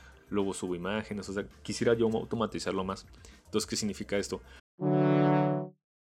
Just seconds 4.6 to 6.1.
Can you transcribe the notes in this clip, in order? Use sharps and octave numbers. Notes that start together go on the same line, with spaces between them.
D3 E3 F#3